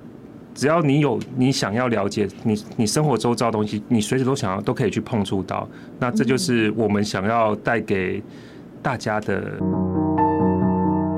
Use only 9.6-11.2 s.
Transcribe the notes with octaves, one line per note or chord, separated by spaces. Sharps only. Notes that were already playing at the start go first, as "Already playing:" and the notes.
Already playing: F#2 D#3
F#2
D#3
D#3 A5
F#2
F#2
D#3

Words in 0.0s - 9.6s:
只要你有你想要了解你你生活周遭的东西，你随时都想要都可以去碰触到，那这就是我们想要带给大家的